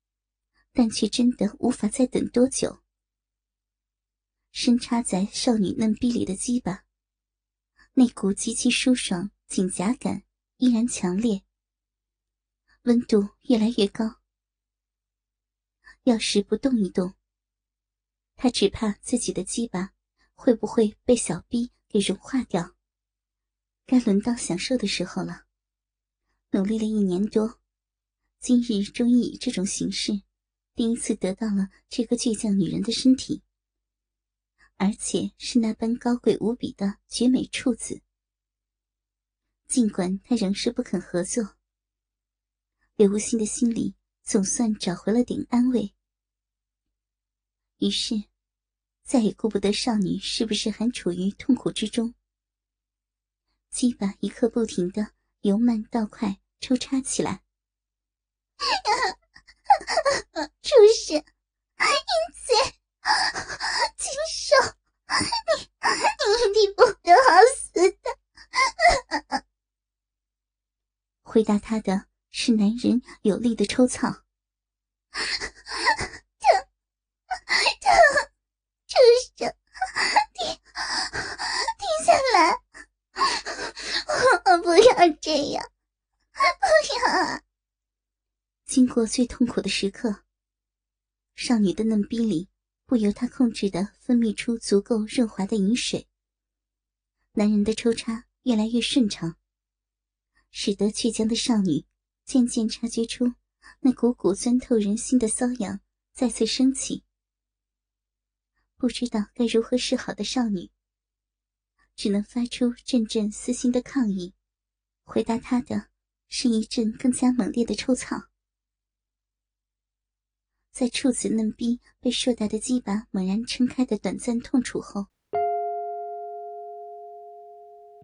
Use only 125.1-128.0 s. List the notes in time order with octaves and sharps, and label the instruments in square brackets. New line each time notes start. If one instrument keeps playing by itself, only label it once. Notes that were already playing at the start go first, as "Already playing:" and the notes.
[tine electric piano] G#4 F5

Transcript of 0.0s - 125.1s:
但却真的无法再等多久。深插在少女嫩逼里的鸡巴，那股极其舒爽紧夹感依然强烈，温度越来越高。要是不动一动，他只怕自己的鸡巴会不会被小逼给融化掉。该轮到享受的时候了。努力了一年多，今日终于以这种形式，第一次得到了这个倔强女人的身体，而且是那般高贵无比的绝美处子。尽管他仍是不肯合作，刘无心的心里总算找回了点安慰。于是，再也顾不得少女是不是还处于痛苦之中，鸡巴一刻不停的由慢到快。抽插起来，畜生，淫贼，禽兽，你你一定不得好死的！回答他的是男人有力的抽草，疼疼，畜生，停停下来，我不要这样。不要！经过最痛苦的时刻，少女的嫩逼里不由她控制的分泌出足够润滑的饮水。男人的抽插越来越顺畅，使得倔强的少女渐渐察觉出那股股钻透人心的瘙痒再次升起。不知道该如何是好的少女，只能发出阵阵撕心的抗议，回答他的。是一阵更加猛烈的抽草，在处子嫩逼被硕大的鸡巴猛然撑开的短暂痛楚后，